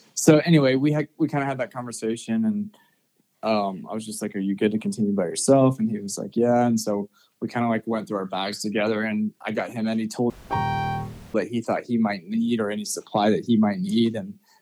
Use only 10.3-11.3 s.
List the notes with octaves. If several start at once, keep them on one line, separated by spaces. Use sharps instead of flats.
D#1 G5 A#5 C#6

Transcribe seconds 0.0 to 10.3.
So anyway, we had we kind of had that conversation, and um, I was just like, "Are you good to continue by yourself?" And he was like, "Yeah." And so we kind of like went through our bags together, and I got him any tool